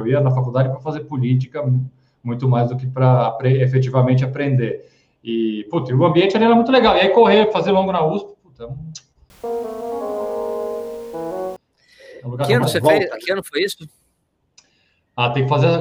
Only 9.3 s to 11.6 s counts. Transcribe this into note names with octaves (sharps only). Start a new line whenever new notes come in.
A#3 B3
A3
A#3
C#4
G#3 C4
B3
A#3
E3
F#3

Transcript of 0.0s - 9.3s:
Eu ia na faculdade para fazer política muito mais do que para efetivamente aprender. E, puta, o ambiente ali era muito legal. E aí correr, fazer longo na USP, puta,